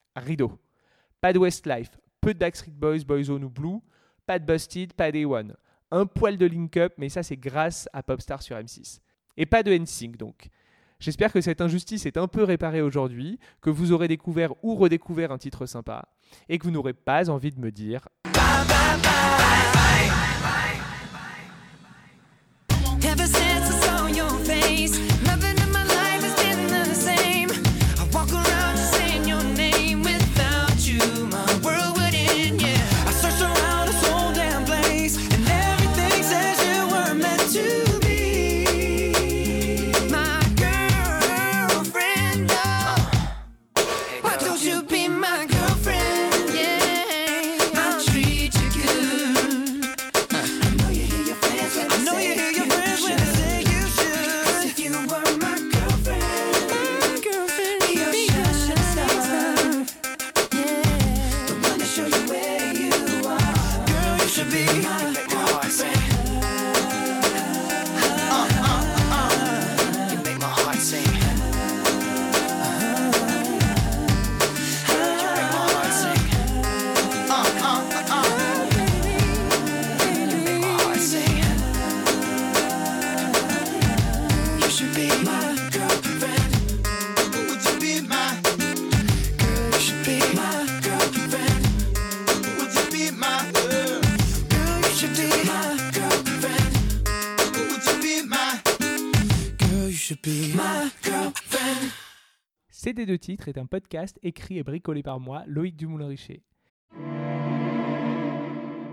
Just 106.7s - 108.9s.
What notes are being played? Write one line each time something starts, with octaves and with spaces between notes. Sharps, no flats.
D3 E3 A#3 D4 E4 F4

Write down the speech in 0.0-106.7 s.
Rideau. Pas de Westlife, peu de Backstreet Boys, Boyzone ou Blue, pas de Busted, pas Day One. Un poil de Link Up, mais ça c'est grâce à Popstar sur M6. Et pas de NSYNC donc. J'espère que cette injustice est un peu réparée aujourd'hui, que vous aurez découvert ou redécouvert un titre sympa, et que vous n'aurez pas envie de me dire CD de titres est un podcast écrit et bricolé par moi, Loïc Dumoulin-Richer.